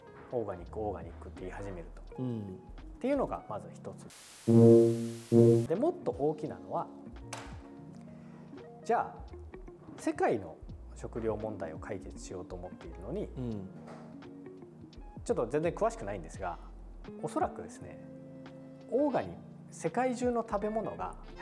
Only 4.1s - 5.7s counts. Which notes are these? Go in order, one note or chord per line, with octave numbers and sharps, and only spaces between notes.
A#2
A#2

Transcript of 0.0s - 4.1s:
オーガニックオーガニックって言い始めると。うんうん。っていうのがまず一つ。